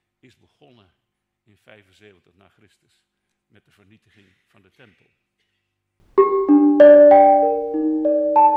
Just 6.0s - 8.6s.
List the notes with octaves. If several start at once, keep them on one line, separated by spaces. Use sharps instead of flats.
G4
D4
D5
G5
A#4
D#4
D5
A5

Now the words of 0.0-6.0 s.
is begonnen in 75 na Christus. Met de vernietiging van de tempel.